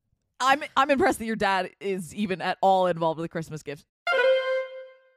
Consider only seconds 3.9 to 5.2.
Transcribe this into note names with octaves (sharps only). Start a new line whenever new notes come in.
F5
C5
B4
C5